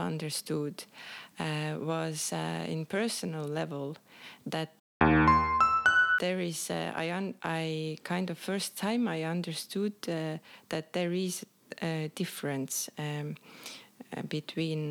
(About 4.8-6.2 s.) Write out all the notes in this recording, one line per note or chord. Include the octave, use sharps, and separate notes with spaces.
D#2
C6
E6
F#6